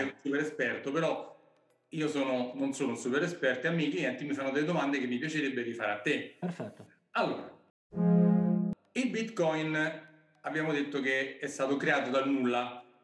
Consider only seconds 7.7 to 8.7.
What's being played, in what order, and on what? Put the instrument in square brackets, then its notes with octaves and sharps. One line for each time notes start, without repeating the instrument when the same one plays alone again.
[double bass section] F3 G#3